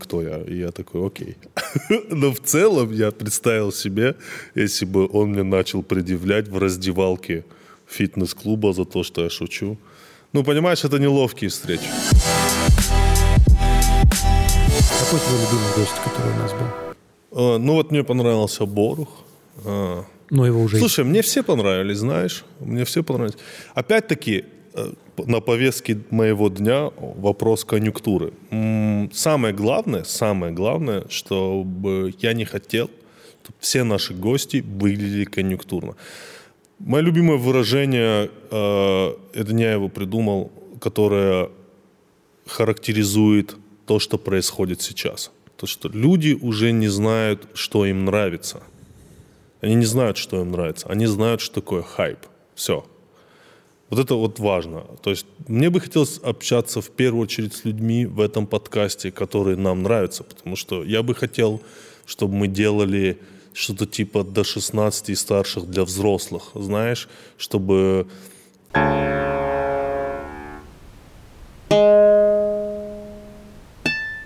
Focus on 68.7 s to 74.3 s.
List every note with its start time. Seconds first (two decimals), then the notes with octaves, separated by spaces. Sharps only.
68.75 D2 C#3 A5 G#6
71.71 G#3
73.86 A5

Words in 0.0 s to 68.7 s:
кто я. И я такой, окей. Но в целом я представил себе, если бы он мне начал предъявлять в раздевалке фитнес-клуба за то, что я шучу. Ну, понимаешь, это неловкие встречи. Какой твой любимый гость, который у нас был? Э, Ну, вот мне понравился Борух. А, Ну, его уже... Слушай, мне все понравились, знаешь, мне все понравились. Опять-таки, э, на повестке моего дня вопрос конъюнктуры. Самое главное, самое главное, чтобы я не хотел, чтобы все наши гости выглядели конъюнктурно. Мое любимое выражение, э, это не я его придумал, которое характеризует то, что происходит сейчас. То, что люди уже не знают, что им нравится. Они не знают, что им нравится. Они знают, что такое хайп. Все. Вот это вот важно. То есть мне бы хотелось общаться в первую очередь с людьми в этом подкасте, которые нам нравятся, потому что я бы хотел, чтобы мы делали что-то типа до 16 и старших для взрослых, знаешь, чтобы